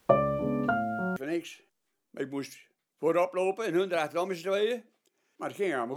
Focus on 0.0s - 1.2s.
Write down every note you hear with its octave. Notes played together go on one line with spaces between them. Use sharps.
C#2 D5 D6
C#3 G#3 B3 D4
A2 F5 F6
F#3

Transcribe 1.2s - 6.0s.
van niks. Maar ik moest voorop lopen en hun erachteraan met z'n tweeën. Maar het ging allemaal